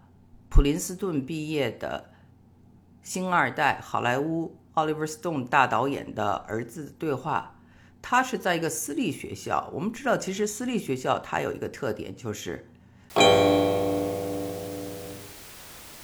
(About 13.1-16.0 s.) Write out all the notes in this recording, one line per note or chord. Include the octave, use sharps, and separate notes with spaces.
A#1 G2 G5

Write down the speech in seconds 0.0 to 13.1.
普林斯顿毕业的 星二代、好莱坞 Oliver Stone 大导演的儿子对话。他是在一个私立学校。我们知道，其实私立学校它有一个特点，就是